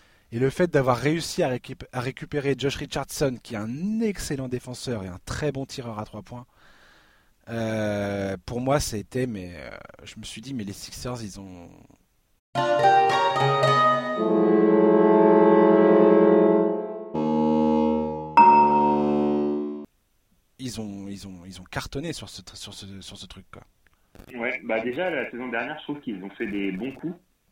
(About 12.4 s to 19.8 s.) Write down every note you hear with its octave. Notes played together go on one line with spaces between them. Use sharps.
D4 F4
G4 A#4
A#4 C#5 A#5
C#3 D#5
B3 D#5
F3 F#3 G#3 A3 E4
D#2
D2 A#5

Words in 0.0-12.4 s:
Et le fait d'avoir réussi à, récupérer Josh Richardson, qui est un excellent défenseur et un très bon tireur à trois points, euh, pour moi, c'était, mais euh, je me suis dit, mais les Sixers, ils ont,